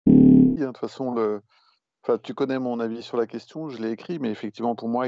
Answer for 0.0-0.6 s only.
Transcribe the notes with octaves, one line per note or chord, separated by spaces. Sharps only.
D1